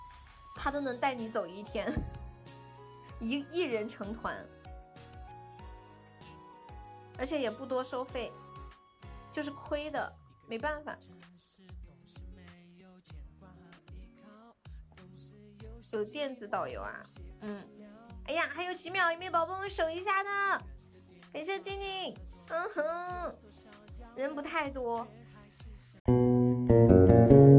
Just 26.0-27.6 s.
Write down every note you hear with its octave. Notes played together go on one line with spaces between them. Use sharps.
B2
A#2
F#2
A#2
C#3